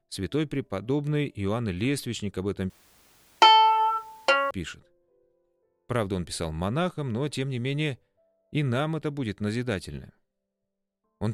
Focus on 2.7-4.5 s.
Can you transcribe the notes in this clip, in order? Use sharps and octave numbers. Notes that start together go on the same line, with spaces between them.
A4
C#4